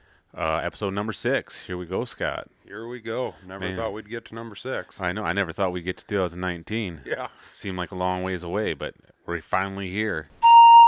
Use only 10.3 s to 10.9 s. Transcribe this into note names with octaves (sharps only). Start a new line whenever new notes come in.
A#5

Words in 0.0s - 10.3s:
uh, episode number six. Here we go, Scott. Here we go. Never Man. thought we'd get to number six. I know I never thought we'd get to 2019. Yeah. Seemed like a long ways away, but we're finally here.